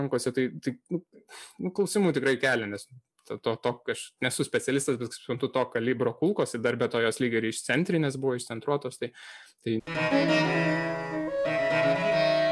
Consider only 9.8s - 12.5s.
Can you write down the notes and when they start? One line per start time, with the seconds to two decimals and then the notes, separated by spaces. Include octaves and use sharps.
9.87 E3
9.95 B2 D#3
10.11 E3 G#3 C#4
10.22 E4
10.28 F#3 A#3 D#4
10.37 D#3
10.45 C#3 E3 F#4
10.54 E4
10.65 D#4
10.76 E4
11.11 D#4
11.28 C#5
11.45 B2 D#3 E5
11.58 C#3
11.70 B2 D#3
11.82 C#3 E3
11.95 F#3 E5
12.04 G#3
12.12 D#3 F#3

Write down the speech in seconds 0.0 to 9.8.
rankose, tai, tai nu, nu, klausimų tikrai kelia, nes to, to, aš nesu specialistas, bet suprantu to kalibro kulkos ir dar be to jos lygiai ir iš centrinės buvo išcentruotos, tai, tai